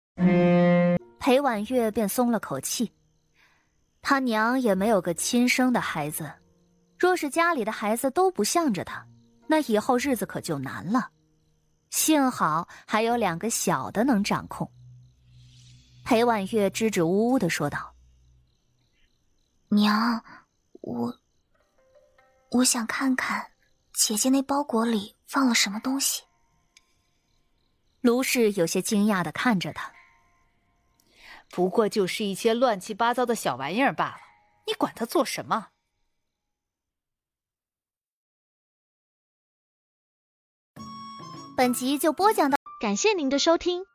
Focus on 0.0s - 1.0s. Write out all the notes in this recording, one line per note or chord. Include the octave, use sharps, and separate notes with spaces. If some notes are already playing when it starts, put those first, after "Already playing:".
F3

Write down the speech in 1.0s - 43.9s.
裴婉月便松了口气。她娘也没有个亲生的孩子，若是家里的孩子都不向着他，那以后日子可就难了。幸好还有两个小的能掌控。裴婉月支支吾吾的说道：“娘。”我，我想看看姐姐那包裹里放了什么东西。卢氏有些惊讶的看着他，不过就是一些乱七八糟的小玩意儿罢了，你管它做什么？本集就播讲到，感谢您的收听。